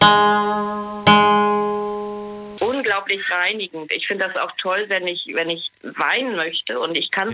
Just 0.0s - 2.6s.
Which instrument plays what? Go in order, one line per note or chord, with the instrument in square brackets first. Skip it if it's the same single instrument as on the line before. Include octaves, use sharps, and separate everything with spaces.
[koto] G#3
G#3